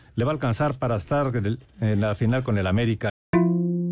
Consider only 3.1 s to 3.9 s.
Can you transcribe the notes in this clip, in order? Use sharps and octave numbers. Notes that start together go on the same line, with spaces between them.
F3 E4 F4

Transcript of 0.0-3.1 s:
le va a alcanzar para estar en, la final con el América.